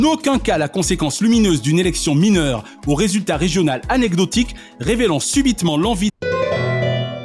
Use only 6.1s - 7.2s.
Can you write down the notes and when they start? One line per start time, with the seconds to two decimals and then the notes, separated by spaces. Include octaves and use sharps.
6.22 B4
6.32 C5
6.42 D5
6.51 B2 G#3 E5
6.82 D5